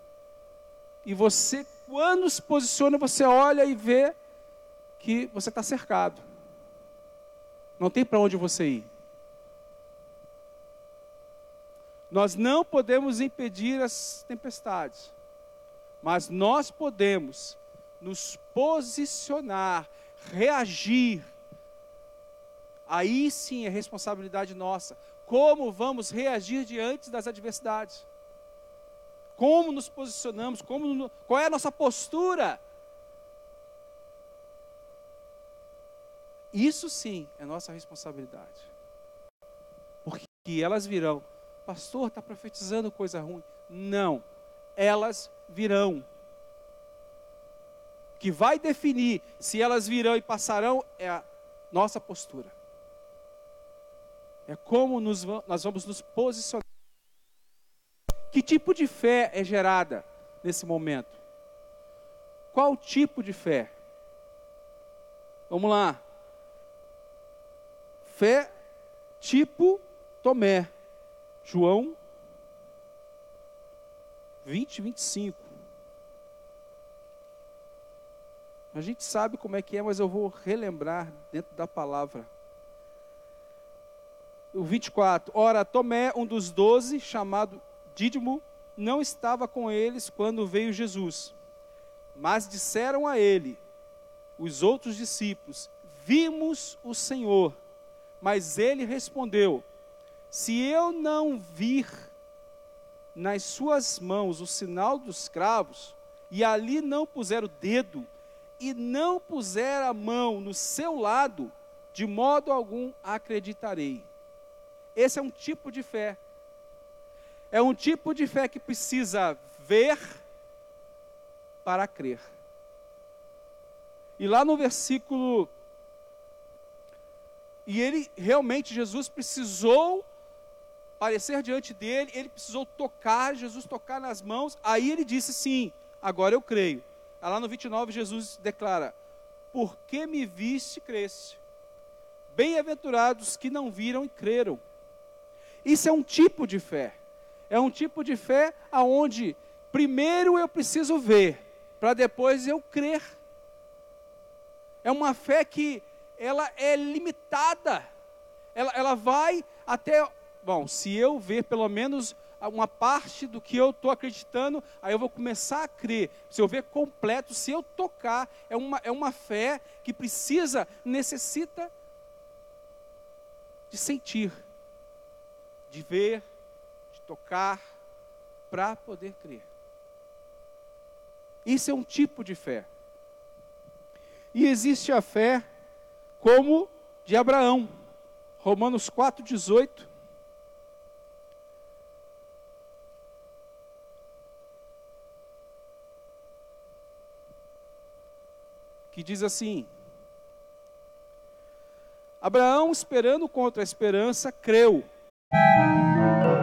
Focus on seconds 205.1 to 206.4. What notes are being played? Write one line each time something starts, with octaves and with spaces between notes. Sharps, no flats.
D#3 F#3 G#3 E5 G5 G#5
C3 F#3 D4 D#4
E3 A3
A2 E4 E5
D3 F#3 B4 C#5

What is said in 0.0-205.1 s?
E você, quando se posiciona, você olha e vê que você está cercado. Não tem para onde você ir. Nós não podemos impedir as tempestades, mas nós podemos nos posicionar, reagir. Aí sim é responsabilidade nossa. Como vamos reagir diante das adversidades? Como nos posicionamos? Como, qual é a nossa postura? Isso sim é nossa responsabilidade. Porque elas virão. Pastor, está profetizando coisa ruim. Não. Elas virão. O que vai definir se elas virão e passarão é a nossa postura. É como nos, nós vamos nos posicionar. Que tipo de fé é gerada nesse momento? Qual tipo de fé? Vamos lá. Fé tipo Tomé. João 20, 25. A gente sabe como é que é, mas eu vou relembrar dentro da palavra. O 24. Ora, Tomé, um dos doze, chamado Dídimo, não estava com eles quando veio Jesus. Mas disseram a ele, os outros discípulos: Vimos o Senhor. Mas ele respondeu: Se eu não vir nas suas mãos o sinal dos cravos, e ali não puser o dedo, e não puser a mão no seu lado, de modo algum acreditarei. Esse é um tipo de fé. É um tipo de fé que precisa ver para crer. E lá no versículo e ele realmente, Jesus precisou aparecer diante dele, ele precisou tocar, Jesus tocar nas mãos. Aí ele disse: Sim, agora eu creio. Lá no 29, Jesus declara: Por que me viste, cresce? Bem-aventurados que não viram e creram. Isso é um tipo de fé. É um tipo de fé aonde primeiro eu preciso ver, para depois eu crer. É uma fé que ela é limitada. Ela, ela vai até. Bom, se eu ver pelo menos uma parte do que eu estou acreditando, aí eu vou começar a crer. Se eu ver completo, se eu tocar, é uma, é uma fé que precisa, necessita de sentir, de ver, de tocar, para poder crer. Isso é um tipo de fé. E existe a fé como de Abraão. Romanos 4,18. Que diz assim: Abraão, esperando contra a esperança, creu,